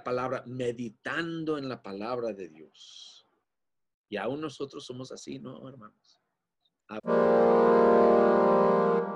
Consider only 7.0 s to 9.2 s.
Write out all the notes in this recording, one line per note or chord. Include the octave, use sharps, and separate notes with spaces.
F3 G3 G#3 A#3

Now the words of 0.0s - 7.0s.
palabra, meditando en la palabra de Dios. Y aún nosotros somos así, ¿no, hermanos? A